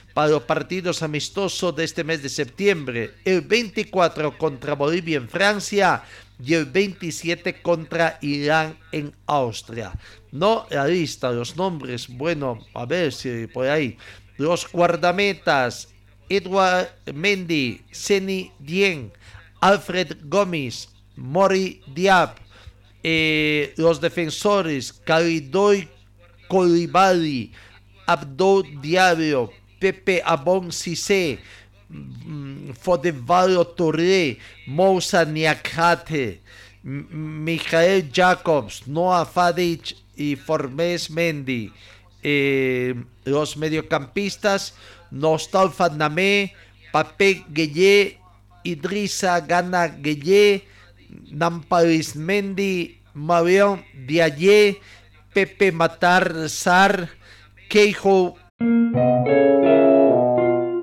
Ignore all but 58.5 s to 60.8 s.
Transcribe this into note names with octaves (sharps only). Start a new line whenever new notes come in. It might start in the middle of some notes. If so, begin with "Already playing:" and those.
A#3
C3 B3 D#5
C#3 A4 C#5
F4 A#4 E5
B2
F4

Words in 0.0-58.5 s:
para los partidos amistosos de este mes de septiembre, el 24 contra Bolivia en Francia, y el 27 contra Irán en Austria. No la lista, los nombres, bueno, a ver si por ahí. Los guardametas, Edward Mendy, Seni Dien, Alfred Gómez, Mori Diab, eh, los defensores, Caridoy Colibali, Abdul Diablo, Pepe Abon Cissé, Mm, Fodevalo Torre, Moussa Niakate, Michael Jacobs, Noah Fadic y Formes Mendy. Eh, los mediocampistas, Nostalfa Name, Pape Gueye, Idrissa Gana Gueye, Namparismendi, Marion Diaye, Pepe Matar Sar, Keijo